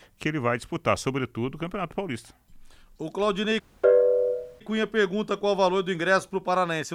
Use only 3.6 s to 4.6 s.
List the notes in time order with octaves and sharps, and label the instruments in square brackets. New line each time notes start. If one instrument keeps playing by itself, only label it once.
[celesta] G4 B4 D5 D#5 F6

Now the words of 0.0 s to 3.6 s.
que ele vai disputar, sobretudo o Campeonato Paulista. O Claudinei